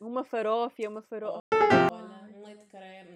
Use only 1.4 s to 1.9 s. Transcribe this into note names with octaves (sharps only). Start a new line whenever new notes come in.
A4
G#4
C3 F3 G4